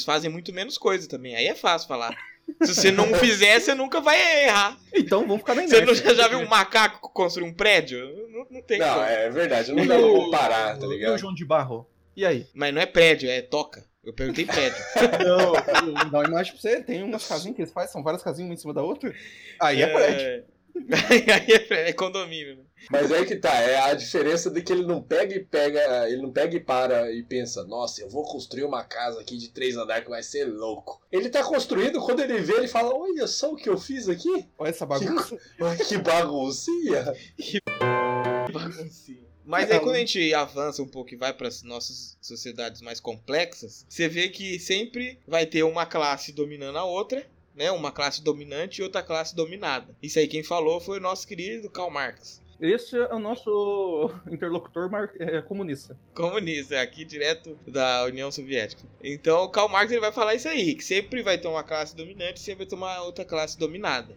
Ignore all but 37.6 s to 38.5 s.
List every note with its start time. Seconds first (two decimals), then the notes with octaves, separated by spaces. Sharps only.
37.67 D5
37.81 B2 C5
38.24 B2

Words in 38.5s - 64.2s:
baguncinha. Mas aí quando a gente avança um pouco e vai para as nossas sociedades mais complexas, você vê que sempre vai ter uma classe dominando a outra, né? Uma classe dominante e outra classe dominada. Isso aí quem falou foi o nosso querido Karl Marx. Esse é o nosso interlocutor mar- é, comunista. Comunista, é aqui direto da União Soviética. Então o Karl Marx ele vai falar isso aí, que sempre vai ter uma classe dominante e sempre vai ter uma outra classe dominada.